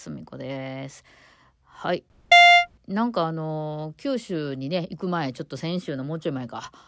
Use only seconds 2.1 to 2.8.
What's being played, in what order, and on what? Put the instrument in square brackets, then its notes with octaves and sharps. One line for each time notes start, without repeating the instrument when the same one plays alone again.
[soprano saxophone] F5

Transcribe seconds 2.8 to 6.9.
なんかあのー、九州にね、行く前、ちょっと先週のもうちょい前か、